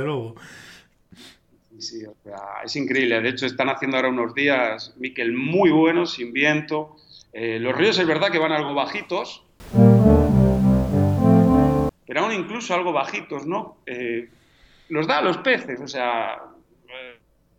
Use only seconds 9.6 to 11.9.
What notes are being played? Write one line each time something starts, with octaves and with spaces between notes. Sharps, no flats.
A#2 G3 A#3
D#2 D3 A3
C2 C3 G3
C2 C3 G3
G2 D3 G3
A2 F3 A3 C4
D2 D3 A3 C4